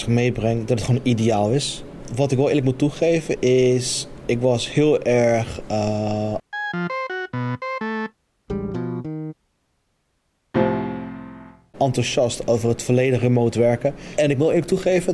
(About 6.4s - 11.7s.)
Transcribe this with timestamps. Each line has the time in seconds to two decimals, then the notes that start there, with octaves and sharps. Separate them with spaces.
6.53 G#5
6.73 F3
6.90 C5
7.10 F#4
7.33 B2
7.62 C5
7.81 A3
8.50 A1 D2 G3 G#3
8.74 B2 F3
9.04 D#3
10.54 C2 A2 C3 F3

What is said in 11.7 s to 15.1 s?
enthousiast over het verleden remote werken. En ik wil eerlijk toegeven